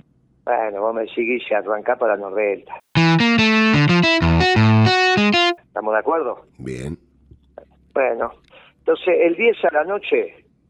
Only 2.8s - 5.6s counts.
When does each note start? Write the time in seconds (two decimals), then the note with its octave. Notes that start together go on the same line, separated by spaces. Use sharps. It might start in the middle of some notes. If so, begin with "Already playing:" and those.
2.97 E3
3.20 A#3
3.39 A3
3.74 D3
3.89 F3
4.04 E4
4.22 E2
4.40 F#4
4.56 A2
4.86 F#4
5.17 G#3
5.34 F4